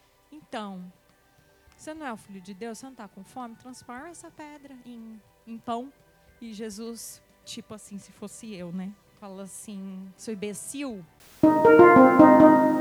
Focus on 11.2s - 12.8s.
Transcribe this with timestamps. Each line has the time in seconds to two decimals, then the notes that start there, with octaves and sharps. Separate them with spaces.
11.43 D#4
11.65 A#4
11.79 F4
11.96 C4
12.20 D#4
12.40 D#4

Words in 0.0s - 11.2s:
Então, você não é o filho de Deus? Você não está com fome? Transforma essa pedra em, em pão. E Jesus, tipo assim, se fosse eu, né? Fala assim: Sou imbecil.